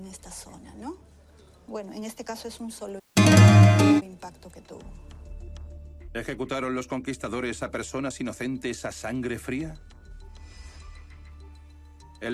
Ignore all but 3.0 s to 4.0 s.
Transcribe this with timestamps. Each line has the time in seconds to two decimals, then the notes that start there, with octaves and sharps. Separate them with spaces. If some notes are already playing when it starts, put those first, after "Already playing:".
3.17 G#2 F4
3.26 D#4
3.32 G#2
3.37 F4
3.48 G#2
3.63 G#2
3.79 D4 G#4